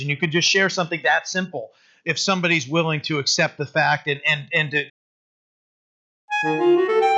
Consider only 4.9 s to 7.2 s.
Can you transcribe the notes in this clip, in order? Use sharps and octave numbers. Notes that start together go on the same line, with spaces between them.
G#5
D#3
F4
F#4
A4
G5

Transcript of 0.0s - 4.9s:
and you could just share something that simple if somebody's willing to accept the fact and and and to,